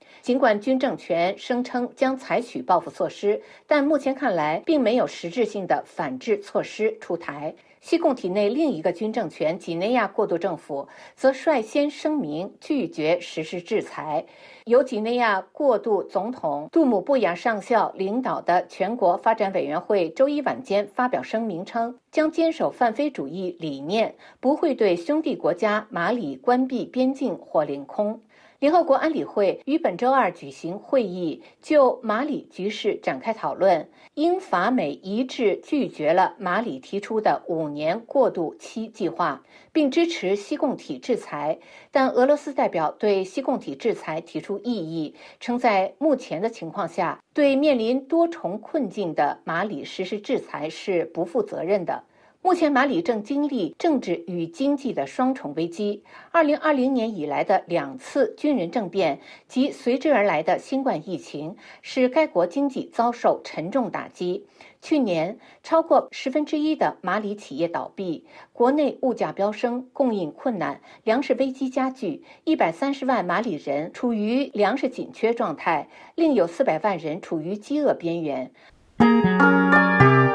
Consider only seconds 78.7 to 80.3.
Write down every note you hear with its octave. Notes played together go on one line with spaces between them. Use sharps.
A#3 G#4 A#5
F#3
C#4 A#4
D5 G#5
C3 G4